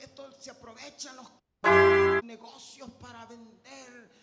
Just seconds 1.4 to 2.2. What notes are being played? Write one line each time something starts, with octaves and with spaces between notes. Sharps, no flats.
F#2 G#3 E4 G4 G#4 C6